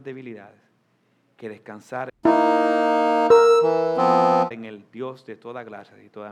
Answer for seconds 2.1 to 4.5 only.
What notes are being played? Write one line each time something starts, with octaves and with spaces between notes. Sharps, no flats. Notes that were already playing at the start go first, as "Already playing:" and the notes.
A#3 D#4 E4
A#4 E6
E3
F3 B3 C4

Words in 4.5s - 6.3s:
en el Dios de toda gracia y toda